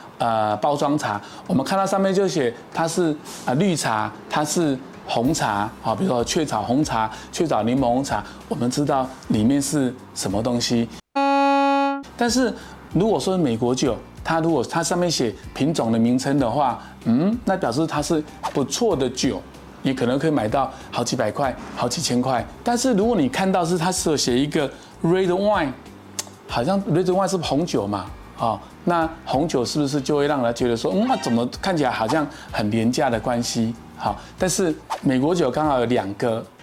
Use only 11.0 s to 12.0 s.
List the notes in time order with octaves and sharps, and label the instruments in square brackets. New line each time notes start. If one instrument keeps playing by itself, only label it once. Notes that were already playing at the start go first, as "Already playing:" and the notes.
[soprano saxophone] C#4